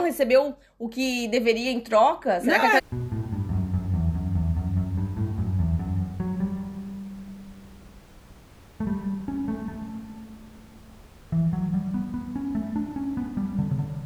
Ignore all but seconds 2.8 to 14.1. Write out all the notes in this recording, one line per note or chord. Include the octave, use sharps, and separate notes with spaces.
B2
A2
G2
E2
F#2
F#2
E2
F#2
E2
F#2
F#2
G2
A2
F#2
E2
F#2
F#3
G3
A3
G3
C#4
A3
A3
E3
F#3
G3
B3
B3
C#4
A3
D4
C#4
B3
G3
D3
C#3
D3